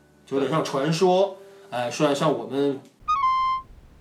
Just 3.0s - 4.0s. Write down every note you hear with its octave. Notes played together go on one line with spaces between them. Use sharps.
D#6
C#6
C6